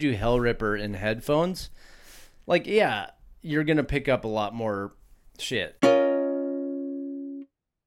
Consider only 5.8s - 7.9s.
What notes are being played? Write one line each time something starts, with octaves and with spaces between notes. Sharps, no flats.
C#4 F4 A#4 D#5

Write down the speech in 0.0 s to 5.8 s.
you Hellripper in headphones, like yeah, you're gonna pick up a lot more shit.